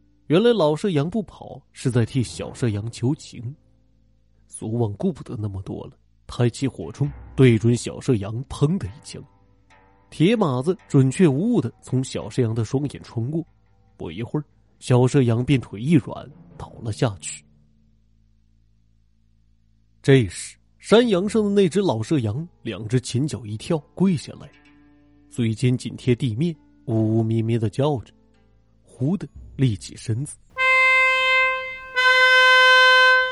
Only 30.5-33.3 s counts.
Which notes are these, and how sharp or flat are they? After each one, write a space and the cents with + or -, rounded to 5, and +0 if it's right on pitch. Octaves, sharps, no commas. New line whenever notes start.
C5 -10
C5 -35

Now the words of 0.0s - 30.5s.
原来老射羊不跑，是在替小射羊求情。苏旺顾不得那么多了，抬起火铳，对准小射羊，砰的一枪，铁马子准确无误的从小射羊的双眼穿过。不一会儿，小射羊便腿一软，倒了下去。这时，山羊上的那只老射羊，两只前脚一跳，跪下来，嘴尖紧贴地面，呜呜咩咩的叫着，忽的立起身子，